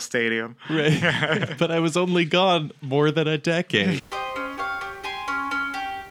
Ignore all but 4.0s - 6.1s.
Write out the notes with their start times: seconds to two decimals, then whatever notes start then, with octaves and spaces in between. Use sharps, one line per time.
4.12 G4 C5 D#5
4.36 C#4
4.58 G4 C#5 F5
4.81 G4
5.04 G4 G#5 C6
5.28 C#4
5.51 C#4
5.74 G4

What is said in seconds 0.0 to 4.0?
stadium. Right. but I was only gone more than a decade.